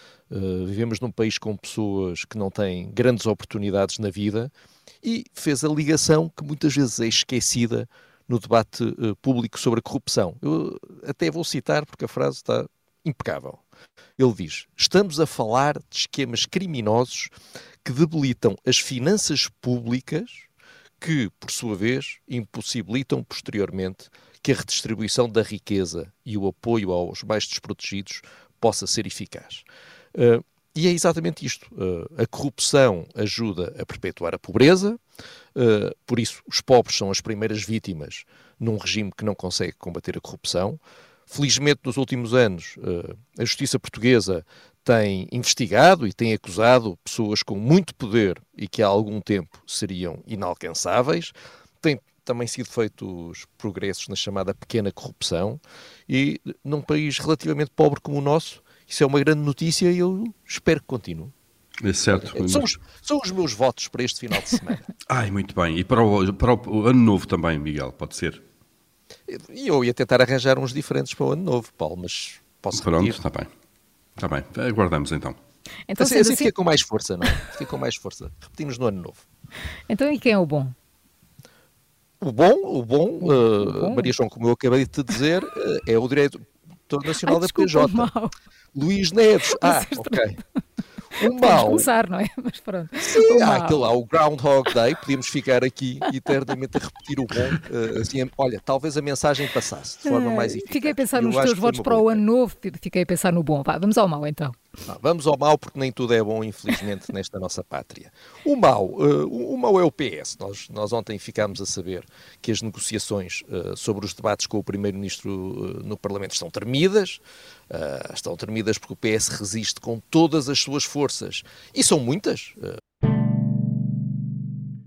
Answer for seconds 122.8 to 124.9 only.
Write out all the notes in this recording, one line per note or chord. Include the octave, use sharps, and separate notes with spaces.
B2 D3 G3 A3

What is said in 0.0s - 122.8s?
uh, vivemos num país com pessoas que não têm grandes oportunidades na vida e fez a ligação que muitas vezes é esquecida no debate uh, público sobre a corrupção. Eu até vou citar porque a frase está impecável. Ele diz: Estamos a falar de esquemas criminosos que debilitam as finanças públicas, que, por sua vez, impossibilitam posteriormente que a redistribuição da riqueza e o apoio aos mais desprotegidos possa ser eficaz. Uh, e é exatamente isto. Uh, a corrupção ajuda a perpetuar a pobreza, uh, por isso os pobres são as primeiras vítimas num regime que não consegue combater a corrupção. Felizmente, nos últimos anos, a justiça portuguesa tem investigado e tem acusado pessoas com muito poder e que há algum tempo seriam inalcançáveis. Tem também sido feitos progressos na chamada pequena corrupção e num país relativamente pobre como o nosso, isso é uma grande notícia e eu espero que continue. É certo. São os, são os meus votos para este final de semana. Ai, muito bem. E para o, para o ano novo também, Miguel, pode ser? E eu ia tentar arranjar uns diferentes para o ano novo, Paulo, mas posso Pronto, está bem. Está bem. Aguardamos então. Então, assim, assim, assim fica com mais força, não é? Fica com mais força. Repetimos no ano novo. Então, e quem é o bom? O bom, o bom, o, uh, bom. Maria João, como eu acabei de te dizer, uh, é o direito Nacional Ai, da desculpa, PJ. Mal. Luís Neves. Ah, ok. O mal. começar, não é? Mas pronto. Sim, há aquele lá, o Groundhog Day, podíamos ficar aqui eternamente a repetir o bom. Uh, assim, olha, talvez a mensagem passasse de forma mais eficaz. Fiquei a pensar nos teus votos para o ano novo, fiquei a pensar no bom. Vá, vamos ao mal então. Ah, vamos ao mal, porque nem tudo é bom, infelizmente, nesta nossa pátria. O mal, uh, o, o mal é o PS. Nós, nós ontem ficámos a saber que as negociações uh, sobre os debates com o Primeiro-Ministro uh, no Parlamento estão termidas. estão termidas porque o PS resiste com todas as suas forças. E são muitas,